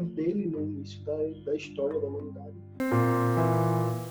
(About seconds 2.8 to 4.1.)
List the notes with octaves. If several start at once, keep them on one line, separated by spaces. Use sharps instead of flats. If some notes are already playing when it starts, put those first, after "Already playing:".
Already playing: C4
A#2
E3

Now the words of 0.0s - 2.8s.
dele no início da, da história da humanidade,